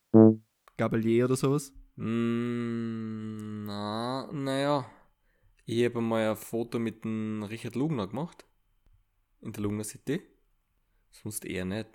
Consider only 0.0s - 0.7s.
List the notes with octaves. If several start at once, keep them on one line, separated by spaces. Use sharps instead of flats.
A2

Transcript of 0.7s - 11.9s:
Gabalier oder sowas? Mm, na, naja. Ich habe einmal ein Foto mit dem Richard Lugner gemacht. In der Lugner City. Sonst eher nicht,